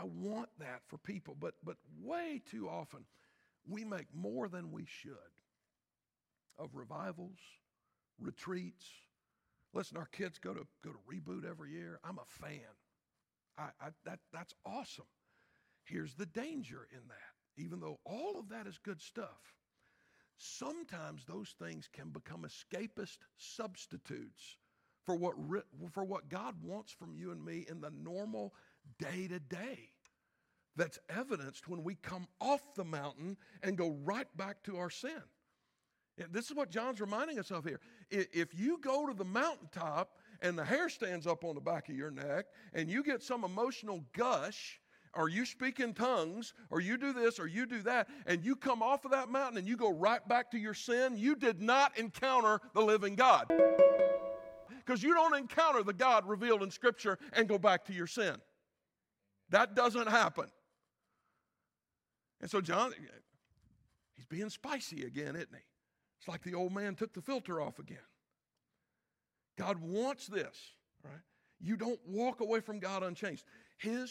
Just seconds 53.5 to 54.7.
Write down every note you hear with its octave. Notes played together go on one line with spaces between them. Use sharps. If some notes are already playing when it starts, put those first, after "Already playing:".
Already playing: E4 B4
C#5
C#5
C#5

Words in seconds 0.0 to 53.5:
want that for people, but, but way too often we make more than we should of revivals, retreats, Listen, our kids go to go to reboot every year. I'm a fan. I, I, that, that's awesome. Here's the danger in that. Even though all of that is good stuff, sometimes those things can become escapist substitutes for what, for what God wants from you and me in the normal day to day. That's evidenced when we come off the mountain and go right back to our sin. This is what John's reminding us of here. If you go to the mountaintop and the hair stands up on the back of your neck and you get some emotional gush, or you speak in tongues, or you do this, or you do that, and you come off of that mountain and you go right back to your sin, you did not encounter the living God.